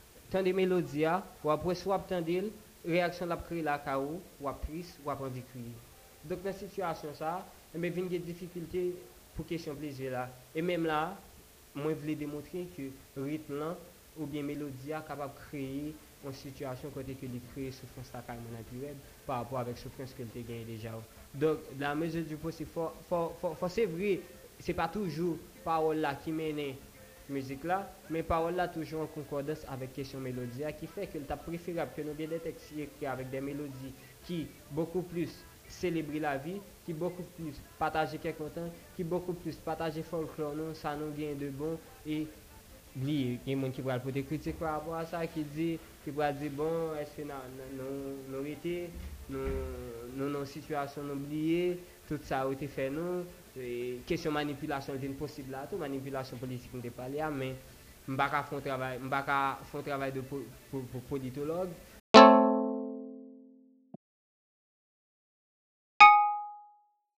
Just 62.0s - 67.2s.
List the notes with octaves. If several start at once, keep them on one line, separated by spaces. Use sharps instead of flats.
A3 C4 A4 C#5
G#5 D#6 C#7